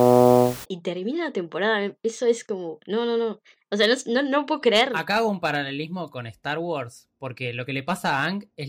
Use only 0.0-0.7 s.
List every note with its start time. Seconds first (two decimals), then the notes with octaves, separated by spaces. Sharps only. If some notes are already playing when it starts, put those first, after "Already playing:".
Already playing: B2